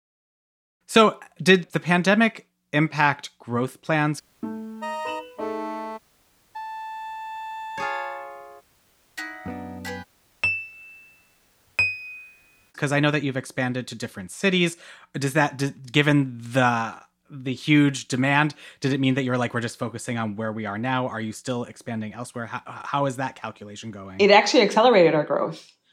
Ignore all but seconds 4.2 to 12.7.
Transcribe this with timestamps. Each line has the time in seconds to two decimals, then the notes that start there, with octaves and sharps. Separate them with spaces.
4.43 A3
4.82 D#5 A#5
5.05 B4 E7 F#7
5.39 A3 D#4 G#4 A4
6.56 A5
7.78 F4 G#4 C#5
9.18 D#4 E4 F#5
9.46 F#2 B3 D4
9.85 G4 G#4 B4
10.44 E7
11.79 D#7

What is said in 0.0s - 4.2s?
So, did the pandemic impact growth plans?